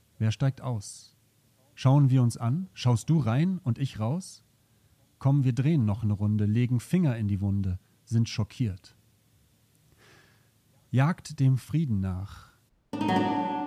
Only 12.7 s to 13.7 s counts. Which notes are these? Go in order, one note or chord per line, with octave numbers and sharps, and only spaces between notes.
D4
D#4
F#3
D4